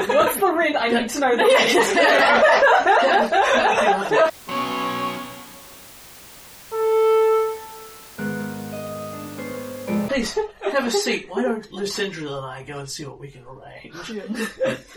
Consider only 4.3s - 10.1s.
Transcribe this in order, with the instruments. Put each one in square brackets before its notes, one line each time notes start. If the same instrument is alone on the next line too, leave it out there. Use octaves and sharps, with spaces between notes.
[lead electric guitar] B2 F#3 [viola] B3 C#4 [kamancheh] C#5
[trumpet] A4
[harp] G#2 D#3 B3 F#6
D#5
D4
B3 C#4 C5
F2 C3 G#3 D5 B5